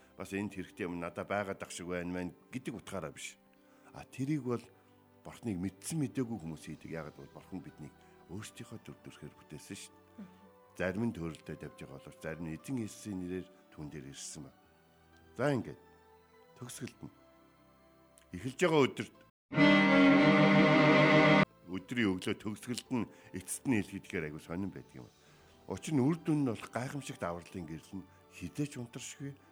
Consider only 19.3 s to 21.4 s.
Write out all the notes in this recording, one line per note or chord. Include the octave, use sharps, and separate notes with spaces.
D#3 G3 C4 D4
C#4
D4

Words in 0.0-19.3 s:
Бас энд хэрэгтэй юм надаа байгаад ах шиг байна мэн гэдэг утгаараа биш. А тэрийг бол бурхныг мэдсэн мэдээгүй хүмүүс хийдэг. Ягаад бол бурхан биднийг өөрсдийнхөө төр төрхөөр бүтээсэн шүү дээ. Зарим нь төрөлдөө тавьж байгаа боловч зарим нь эзэн Есүсийн нэрээр түн дээр ирсэн ба. За ингээд төгсгөлд нь эхэлж байгаа өдөр